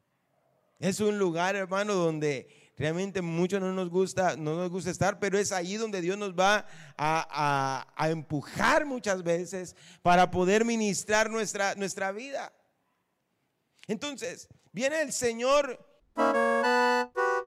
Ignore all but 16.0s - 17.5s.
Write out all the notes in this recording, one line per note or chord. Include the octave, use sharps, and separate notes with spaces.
A#3 C#4 D#4 E5 B5
A#3 C#5
B3 A5 B5 F#6
F#4 G4 B4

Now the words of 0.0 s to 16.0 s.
Es un lugar, hermano, donde realmente mucho no nos gusta, no nos gusta estar, pero es ahí donde Dios nos va a, empujar muchas veces para poder ministrar nuestra, nuestra vida. Entonces, viene el Señor